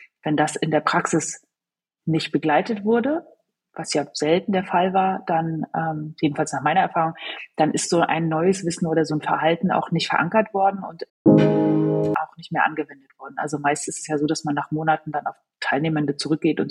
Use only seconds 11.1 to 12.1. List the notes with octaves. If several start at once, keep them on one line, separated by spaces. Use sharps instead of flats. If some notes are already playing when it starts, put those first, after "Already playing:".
D#3 G#3 C4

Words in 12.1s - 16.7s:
auch nicht mehr angewendet worden. Also meist ist es ja so, dass man nach Monaten dann auf Teilnehmende zurückgeht und